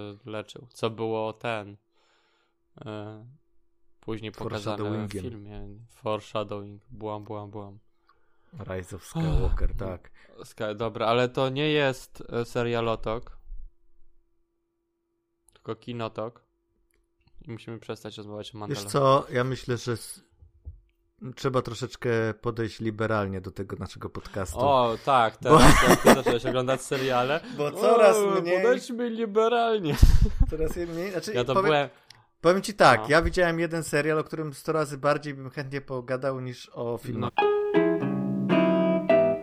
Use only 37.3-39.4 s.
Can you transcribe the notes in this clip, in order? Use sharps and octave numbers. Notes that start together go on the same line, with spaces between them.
G#4 G#5
F3 E4 G#4
C2 C#3
D3 F3 F#3 C4 D#4 E4
E2 G#2 B3 D#4 G4 E5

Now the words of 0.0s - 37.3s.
leczył. Co było ten e, później pokazane w filmie. Foreshadowing. Błam, błam, błam. Rise of Skywalker, tak. Ska- Dobra, ale to nie jest e, serialotok, tylko kinotok. I musimy przestać rozmawiać o Wiesz Mandalorianie. co, ja myślę, że trzeba troszeczkę podejść liberalnie do tego naszego podcastu. O, tak, teraz jak ty zacząłeś oglądać seriale. Bo coraz o, mniej- Podejdźmy liberalnie. Coraz mniej, znaczy, Ja to powiem, byłem... powiem ci tak, No. ja widziałem jeden serial, o którym sto razy bardziej bym chętnie pogadał niż o filmach.